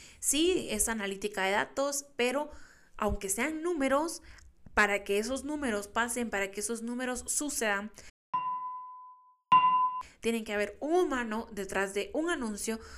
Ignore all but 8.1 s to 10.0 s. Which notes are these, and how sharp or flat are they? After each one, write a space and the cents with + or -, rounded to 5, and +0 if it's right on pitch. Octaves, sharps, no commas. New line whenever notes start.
B5 +30
B5 +35